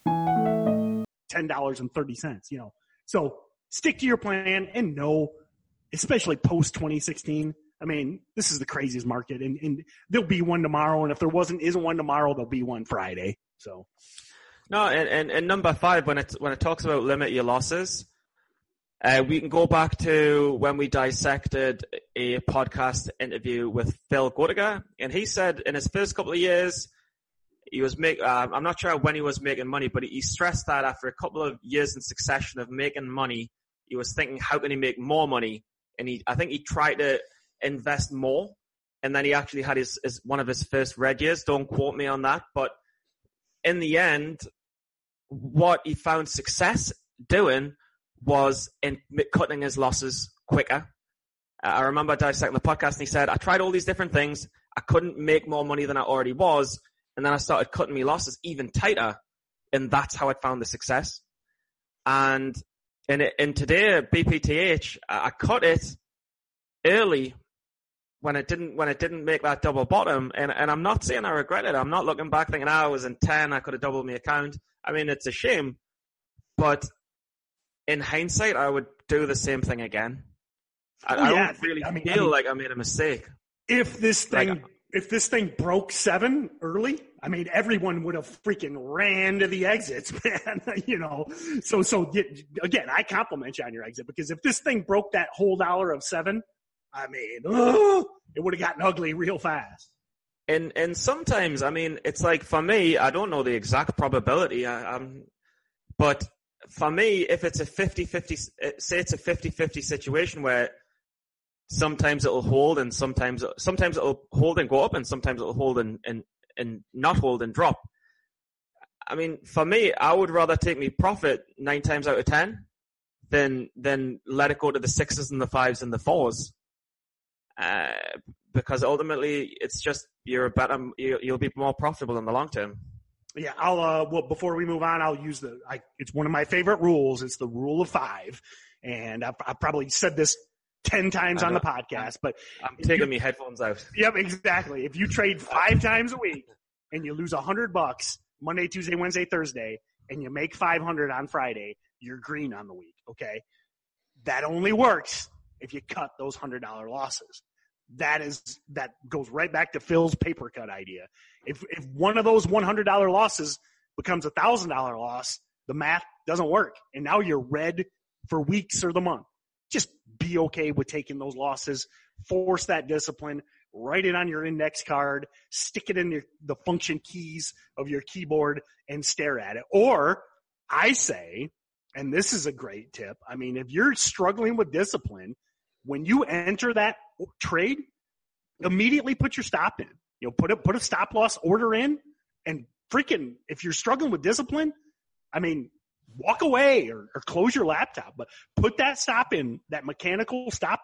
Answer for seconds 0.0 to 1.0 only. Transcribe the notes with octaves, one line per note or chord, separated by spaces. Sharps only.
E3 G#5
F#5
A3
E5
A2 D#5